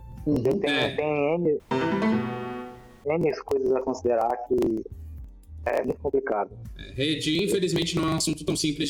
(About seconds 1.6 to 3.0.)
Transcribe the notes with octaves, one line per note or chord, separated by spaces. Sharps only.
C3
E3
G3
A3
B2